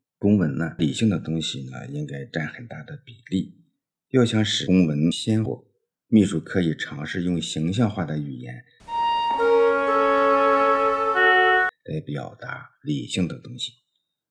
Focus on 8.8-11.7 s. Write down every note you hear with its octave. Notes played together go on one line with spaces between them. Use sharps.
A#5
C#4 A#4
A4
F#4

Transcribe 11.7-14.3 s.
来表达理性的东西。